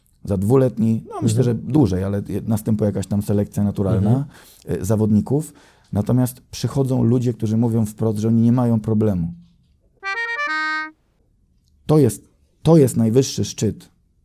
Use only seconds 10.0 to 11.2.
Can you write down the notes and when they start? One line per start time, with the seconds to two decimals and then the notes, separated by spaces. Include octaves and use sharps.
10.04 G4
10.15 A#4
10.26 A#4
10.37 D5
10.48 D#4